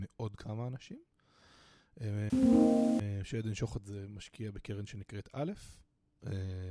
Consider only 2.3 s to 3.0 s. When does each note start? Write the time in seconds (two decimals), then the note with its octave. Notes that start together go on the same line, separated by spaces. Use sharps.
2.33 C4
2.43 A#3
2.53 D#4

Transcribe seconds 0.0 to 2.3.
מעוד כמה אנשים. אה,